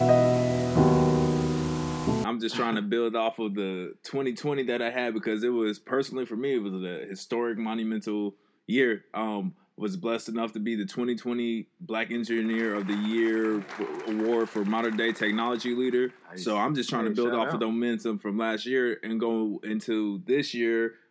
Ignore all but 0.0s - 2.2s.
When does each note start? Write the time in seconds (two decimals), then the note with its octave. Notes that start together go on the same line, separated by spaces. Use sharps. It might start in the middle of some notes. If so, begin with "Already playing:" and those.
Already playing: E1 E2 B2 B3 E5 F#5
0.09 D#5
0.75 D#2 D#3 F#3 B3
2.07 B2 A3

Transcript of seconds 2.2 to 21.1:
I'm just trying to build off of the 2020 that I had because it was personally for me, it was a historic, monumental year. Um, was blessed enough to be the 2020 Black Engineer of the Year award for modern day technology leader. Nice. So I'm just trying Hey, to build off out. of the momentum from last year and go into this year